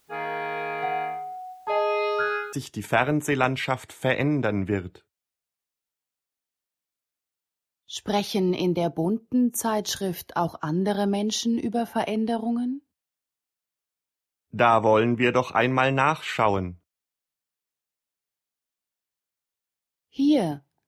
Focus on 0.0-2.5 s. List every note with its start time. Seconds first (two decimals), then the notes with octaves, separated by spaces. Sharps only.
0.10 D#3 A#3 G#4
0.83 F#5
1.67 G#4 D#5 A5
2.19 F6 F#6 G#6